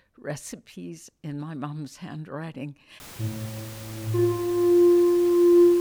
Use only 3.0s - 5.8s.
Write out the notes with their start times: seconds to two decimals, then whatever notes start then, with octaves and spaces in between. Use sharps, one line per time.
3.19 A2
4.13 F4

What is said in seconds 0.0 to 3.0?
recipes in my mom's handwriting